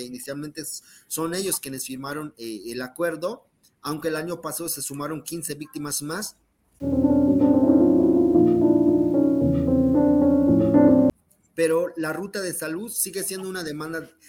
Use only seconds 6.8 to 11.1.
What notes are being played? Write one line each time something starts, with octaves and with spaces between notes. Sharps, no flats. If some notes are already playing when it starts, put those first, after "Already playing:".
Already playing: E2 B2 F#3 C#4 D4
C4
D4
C#4
A2 F#3 C#4
C4 D4
C4 D4
E4
C#4 D#4
D#4 F4
E4 F#4
D#4 F4
A#2 F3 D#4 F4
D#4
D4 E4
D#4 F4
C#4 D#4
E2 C#3 F3 C#4
C4
C4 D4
C#4
A2 F3 C#4
C#4
C4 D4
C4 D4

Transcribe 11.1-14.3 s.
pero la ruta de salud sigue siendo una demanda